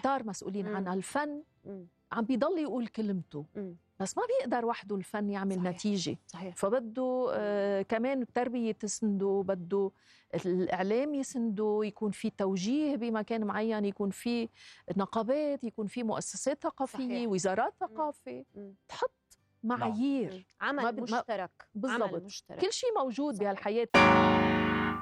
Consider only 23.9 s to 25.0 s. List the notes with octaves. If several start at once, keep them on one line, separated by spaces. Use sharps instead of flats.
D#2 G#2 F#3 C#5 D6 D7